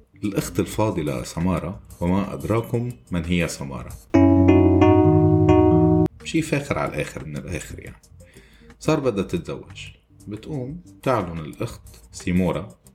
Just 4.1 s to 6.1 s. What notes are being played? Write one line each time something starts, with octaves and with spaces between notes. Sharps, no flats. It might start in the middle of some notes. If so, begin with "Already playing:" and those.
F#2 C#4 E4
F#2
D#4 F#4
F#2
G#2 D#4 F#4
D#3
G#2
E2 D#4 F#4
E3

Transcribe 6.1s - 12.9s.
شي فاخر على الآخر من الآخر يعني. صار بدها تتزوج. بتقوم تعلن الأخت سيمورا